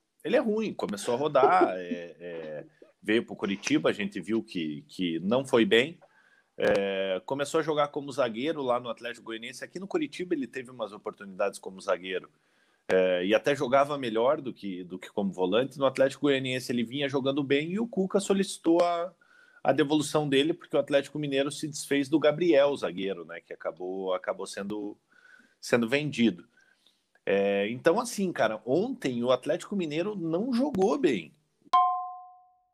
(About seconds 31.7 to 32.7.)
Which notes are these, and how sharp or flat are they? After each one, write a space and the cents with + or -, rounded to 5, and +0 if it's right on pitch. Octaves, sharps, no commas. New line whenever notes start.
F#5 -25 C6 +0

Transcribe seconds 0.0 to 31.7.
Ele é ruim, começou a rodar, é, é veio para o Curitiba, a gente viu que, que não foi bem. É, começou a jogar como zagueiro lá no Atlético Goianiense. Aqui no Curitiba ele teve umas oportunidades como zagueiro. É, e até jogava melhor do que, do que como volante. No Atlético Goianiense ele vinha jogando bem e o Cuca solicitou a, a devolução dele porque o Atlético Mineiro se desfez do Gabriel, zagueiro, né, que acabou, acabou sendo, sendo vendido. É, então, assim, cara, ontem o Atlético Mineiro não jogou bem.